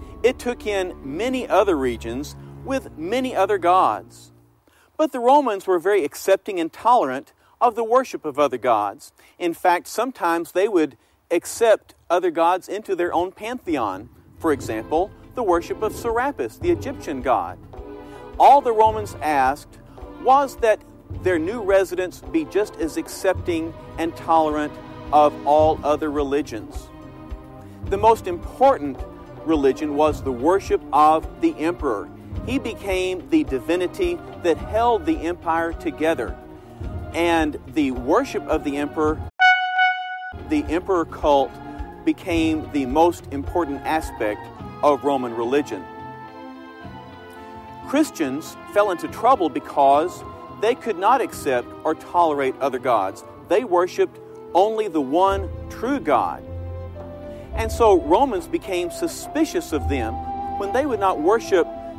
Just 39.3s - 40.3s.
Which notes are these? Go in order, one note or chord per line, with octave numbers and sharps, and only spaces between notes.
F#5
F#5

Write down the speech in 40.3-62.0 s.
the emperor cult, became the most important aspect of Roman religion. Christians fell into trouble because they could not accept or tolerate other gods. They worshiped only the one true God. And so Romans became suspicious of them. When they would not worship